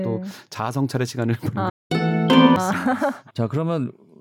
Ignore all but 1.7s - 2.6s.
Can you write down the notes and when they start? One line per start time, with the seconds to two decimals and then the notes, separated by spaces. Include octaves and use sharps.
1.91 E3 A3 A4 F#5
2.30 B3 C4 C5 D5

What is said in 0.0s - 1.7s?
또 자아 성찰의 시간을 보내고 아.